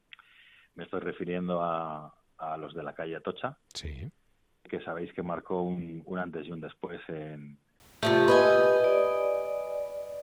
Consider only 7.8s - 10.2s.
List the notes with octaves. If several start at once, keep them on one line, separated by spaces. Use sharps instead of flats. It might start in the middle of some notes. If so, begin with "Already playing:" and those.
C3 F3 A3 G4
B4 D#5 G#5
D5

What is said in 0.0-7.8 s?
Me estoy refiriendo a, a los de la calle Atocha, Sí. que sabéis que marcó un, un antes y un después en,